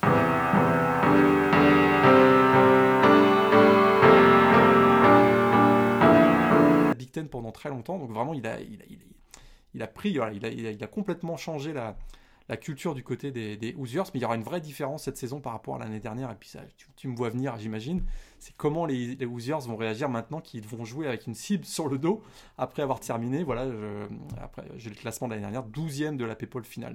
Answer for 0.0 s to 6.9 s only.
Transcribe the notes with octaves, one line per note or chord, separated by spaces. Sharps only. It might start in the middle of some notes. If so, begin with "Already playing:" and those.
E2 C3 E3
E2 C3 E3
E2 D3 G3
E2 D3 G3
C3 G3 C4
C3 G3 C4
A2 G3 D4
A2 G3 D4
F2 C3 G3 A#3
F2 C3 G3 A#3
A#2 G3 D4
A#2 G3 D4
E2 D3 F3 A#3 E4
E2 D3 F3 A#3 E4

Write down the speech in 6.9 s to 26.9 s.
Big Ten pendant très longtemps. Donc vraiment, il a, il a, il a, pris, il, a, complètement changé la, la culture du côté des, des, Hoosiers, mais il y aura une vraie différence cette saison par rapport à l'année dernière. Et puis ça, tu, me vois venir, j'imagine. C'est comment les, les, Hoosiers vont réagir maintenant qu'ils vont jouer avec une cible sur le dos après avoir terminé. Voilà, après j'ai le classement de l'année dernière, 12e de la PayPal finale.